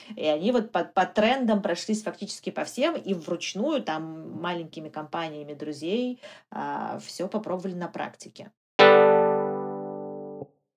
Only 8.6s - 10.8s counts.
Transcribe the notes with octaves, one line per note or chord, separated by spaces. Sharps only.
D3 G3 B3 D4 A4 B4